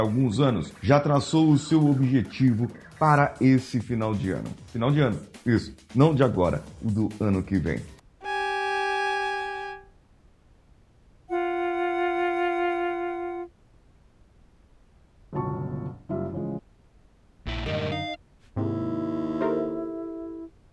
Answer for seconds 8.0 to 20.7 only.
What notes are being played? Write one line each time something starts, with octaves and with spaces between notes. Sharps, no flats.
G4 G#5
F4 F#5
G1 C#2 B2 F#3 A5 C#6
F#1 G3 F4 E5
A1 C#3 F3 G#3
A#1 A#2 E4
F#2 A2 D3 D#3 G3 A#3
D#4 F5
D#2 G#2 C3 E4
G4 A4 A#4 C5 E5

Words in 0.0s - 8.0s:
a alguns anos? Já traçou o seu objetivo para esse final de ano? Final de ano, isso. Não de agora, do ano que vem.